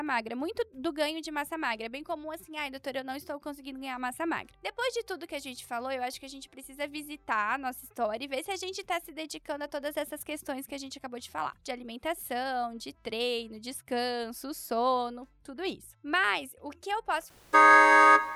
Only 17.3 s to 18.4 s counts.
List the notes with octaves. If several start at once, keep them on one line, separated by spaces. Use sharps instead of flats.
D#4 G#4 C#5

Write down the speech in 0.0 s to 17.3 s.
magra. Muito do ganho de massa magra. É bem comum assim, ai, doutora, eu não estou conseguindo ganhar massa magra. Depois de tudo que a gente falou, eu acho que a gente precisa visitar a nossa história e ver se a gente está se dedicando a todas essas questões que a gente acabou de falar: de alimentação, de treino, descanso, sono, tudo isso. Mas o que eu posso